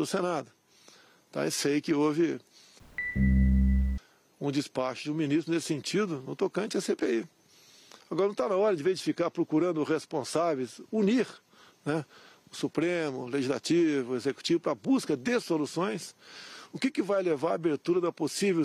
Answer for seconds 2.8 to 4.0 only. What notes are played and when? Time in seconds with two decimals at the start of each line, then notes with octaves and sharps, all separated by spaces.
2.98 B6
3.16 C2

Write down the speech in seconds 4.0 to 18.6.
um despacho de um ministro nesse sentido no tocante à CPI. Agora não está na hora, de vez de ficar procurando responsáveis, unir né, o Supremo, o Legislativo, o Executivo para a busca de soluções. O que, que vai levar à abertura da possível